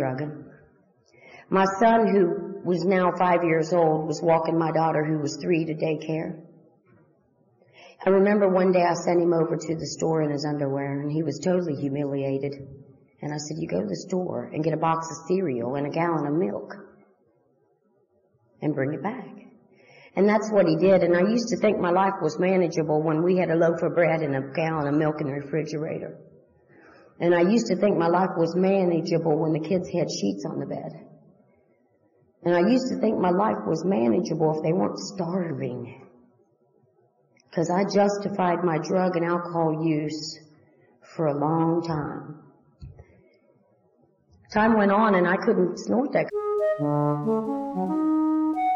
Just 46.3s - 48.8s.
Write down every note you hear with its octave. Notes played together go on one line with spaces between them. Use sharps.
G#4
D#5
D3
A3
C#4
F#3
D#4
F#5